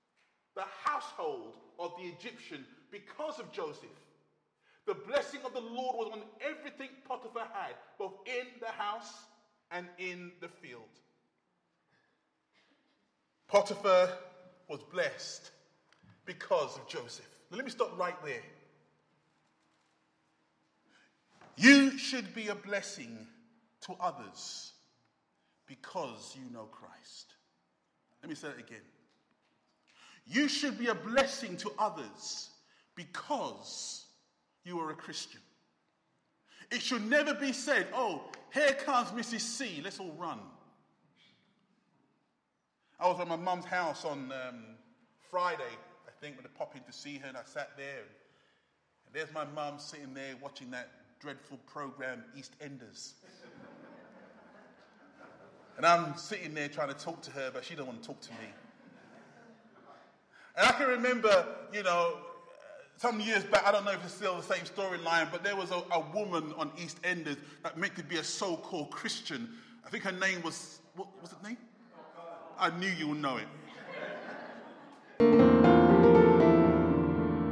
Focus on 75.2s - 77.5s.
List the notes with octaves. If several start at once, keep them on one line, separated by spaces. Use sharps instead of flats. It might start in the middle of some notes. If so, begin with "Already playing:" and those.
Already playing: D3 A3 A#3
A#3
E2 C4
E2 F4
F3 G4
A#4
F3 A4
E2 E4
E2
D3
A3